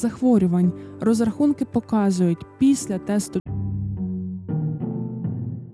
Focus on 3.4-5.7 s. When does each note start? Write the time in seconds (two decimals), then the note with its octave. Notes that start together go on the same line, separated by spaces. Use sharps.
3.46 C#2 G2
3.97 F#2
4.49 A#2 D3 D#3 A#3
4.80 B2 F3 A3
5.24 G#2 B2 E3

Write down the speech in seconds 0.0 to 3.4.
захворювань. Розрахунки показують, після тесту